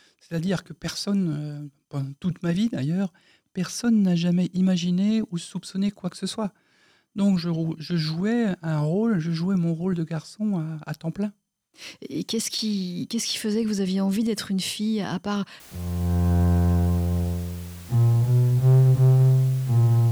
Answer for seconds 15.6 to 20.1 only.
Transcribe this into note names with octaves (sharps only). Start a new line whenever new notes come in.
F2
A#2
B2
C3
C3
A#2